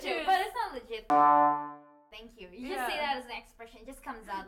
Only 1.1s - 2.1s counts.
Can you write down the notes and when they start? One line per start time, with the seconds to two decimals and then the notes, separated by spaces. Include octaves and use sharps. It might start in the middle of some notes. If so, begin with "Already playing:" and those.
Already playing: D3